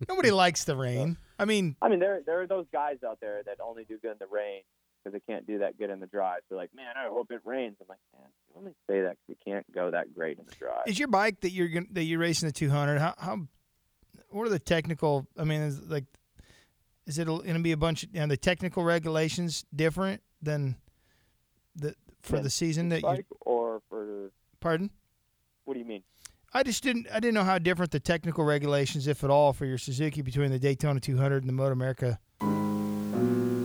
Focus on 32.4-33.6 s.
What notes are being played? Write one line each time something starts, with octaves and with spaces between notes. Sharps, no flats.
G#2 D#3 G3 B5
A#2 F#3 B3